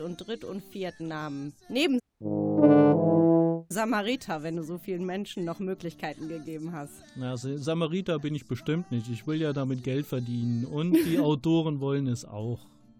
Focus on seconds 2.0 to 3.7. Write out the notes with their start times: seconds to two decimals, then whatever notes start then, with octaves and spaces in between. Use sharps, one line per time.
2.23 G#2 D#3
2.58 D3 D4
2.92 E3 E4